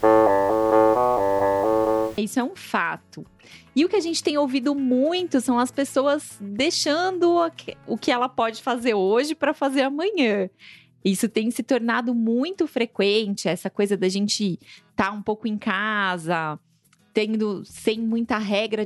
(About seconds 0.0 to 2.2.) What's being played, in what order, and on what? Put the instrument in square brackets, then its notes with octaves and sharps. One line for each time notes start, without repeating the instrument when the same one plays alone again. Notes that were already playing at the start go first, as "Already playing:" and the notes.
[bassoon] A2
G2
A2
A2
B2
G2
G2
A2
A2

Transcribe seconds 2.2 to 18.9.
Isso é um fato. E o que a gente tem ouvido muito são as pessoas deixando o que ela pode fazer hoje para fazer amanhã. Isso tem se tornado muito frequente, essa coisa da gente estar tá um pouco em casa, tendo sem muita regra